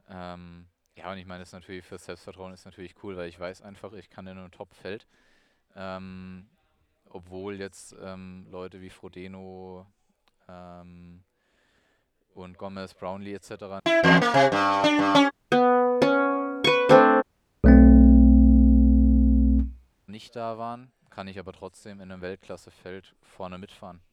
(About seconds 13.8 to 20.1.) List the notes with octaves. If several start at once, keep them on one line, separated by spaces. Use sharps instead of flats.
E4
E2
A#3
C3
G2
D4
G2
C#4
B3
C#4
B4 C#6
A3 C4 D4
B1 A3 C4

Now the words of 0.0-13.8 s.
Ähm, ja, und ich meine, das ist natürlich fürs Selbstvertrauen ist natürlich cool, weil ich weiß einfach, ich kann in einem Top-Feld. Ähm, obwohl jetzt ähm, Leute wie Frodeno ähm, und Gomez, Brownlee etc.